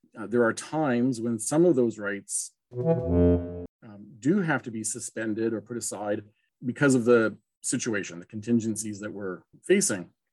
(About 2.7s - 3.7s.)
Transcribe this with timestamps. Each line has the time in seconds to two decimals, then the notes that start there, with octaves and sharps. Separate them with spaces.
2.74 B2
2.83 E3
2.92 B2
3.02 F2